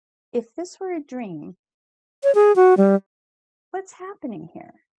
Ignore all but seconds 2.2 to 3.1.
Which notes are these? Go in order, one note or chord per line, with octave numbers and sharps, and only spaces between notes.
C#5
G#4
F#4
G3